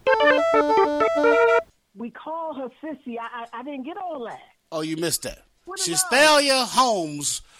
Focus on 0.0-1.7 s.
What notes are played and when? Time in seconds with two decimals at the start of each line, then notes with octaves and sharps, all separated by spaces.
0.07 A4 C5
0.20 D4 D5
0.30 C5
0.38 E5
0.54 D4 A4
0.69 A4
0.77 G4
0.85 D4
1.00 A4 E5
1.16 D4
1.24 A#4
1.31 E5
1.47 E5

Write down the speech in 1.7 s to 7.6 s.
We call her Sissy. I, I, I didn't get all that. Oh, you missed that. What She's? Thalia Holmes,